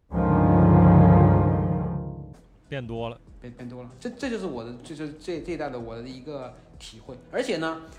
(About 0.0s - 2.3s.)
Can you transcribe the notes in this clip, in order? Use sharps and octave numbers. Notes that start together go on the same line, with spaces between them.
C#2 G2 D3 D#3 F3